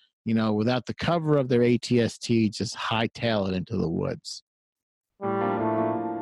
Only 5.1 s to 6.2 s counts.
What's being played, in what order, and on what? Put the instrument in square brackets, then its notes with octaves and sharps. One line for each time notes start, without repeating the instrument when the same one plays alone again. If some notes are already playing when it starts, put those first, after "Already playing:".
[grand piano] A2 [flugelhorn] G3
[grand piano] F3 A#3 D4 F4
[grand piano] A2 [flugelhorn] A3
[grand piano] F3 A#3 D4 F4
A2